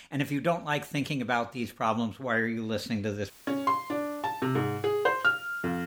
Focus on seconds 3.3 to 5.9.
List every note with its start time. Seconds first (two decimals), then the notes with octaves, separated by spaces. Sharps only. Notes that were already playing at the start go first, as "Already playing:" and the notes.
3.47 C#4
3.67 C6
3.90 D4
4.24 A5
4.42 C3
4.55 G#2
4.84 G#4
5.05 C5
5.25 F6
5.64 F2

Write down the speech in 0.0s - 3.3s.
And if you don't like thinking about these problems, why are you listening to this